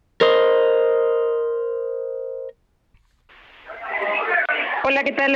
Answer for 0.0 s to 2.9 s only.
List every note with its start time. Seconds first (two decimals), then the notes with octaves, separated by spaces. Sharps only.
0.21 A#4 C5 D#5